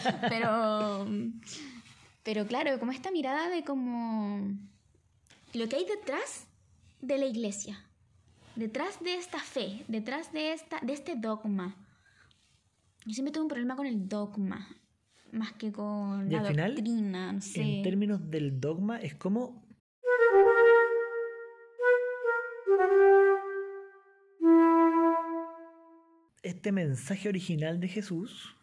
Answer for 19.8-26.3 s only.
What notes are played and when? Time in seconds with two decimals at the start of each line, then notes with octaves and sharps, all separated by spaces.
20.05 B4
20.18 A#4
20.31 G4
20.45 A#4
21.79 B4
22.22 A#4
22.66 G4
22.76 F#4
22.87 G4
24.40 E4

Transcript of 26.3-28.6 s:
este mensaje original de Jesús.